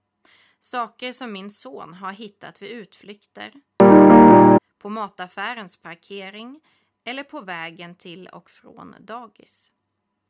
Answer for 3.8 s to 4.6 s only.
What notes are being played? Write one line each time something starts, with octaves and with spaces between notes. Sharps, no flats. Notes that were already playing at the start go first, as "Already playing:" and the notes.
Already playing: A#2 G3 A#3
D#4
A#3
A#2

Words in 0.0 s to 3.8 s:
Saker som min son har hittat vid utflykter,